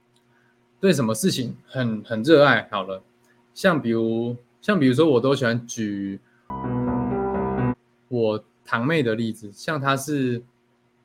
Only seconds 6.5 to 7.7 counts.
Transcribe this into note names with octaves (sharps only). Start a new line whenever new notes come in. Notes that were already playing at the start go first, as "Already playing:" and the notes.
Already playing: C2 B5
B2
C2
G3
C2
B2